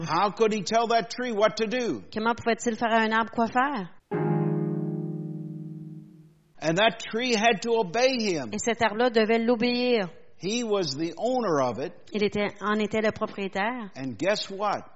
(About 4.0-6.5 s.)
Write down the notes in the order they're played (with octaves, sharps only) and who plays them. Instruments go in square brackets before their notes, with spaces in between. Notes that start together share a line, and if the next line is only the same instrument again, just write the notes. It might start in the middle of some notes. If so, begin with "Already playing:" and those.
[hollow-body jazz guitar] D#3 F3 G#3 D4 F#4 G#4